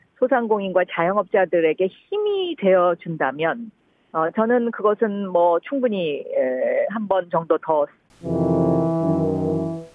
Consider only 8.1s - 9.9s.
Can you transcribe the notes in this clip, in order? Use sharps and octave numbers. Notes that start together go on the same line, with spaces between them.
F2 C3 D#3 E3
F#2 D#3
E3